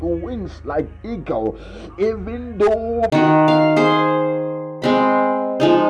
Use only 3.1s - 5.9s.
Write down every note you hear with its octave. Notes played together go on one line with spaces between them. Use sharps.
D#3 F#4
F5
G#4 C5
G#3 C4 B5
F3 G#3 D#4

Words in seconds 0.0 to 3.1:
wings like eagle. Even though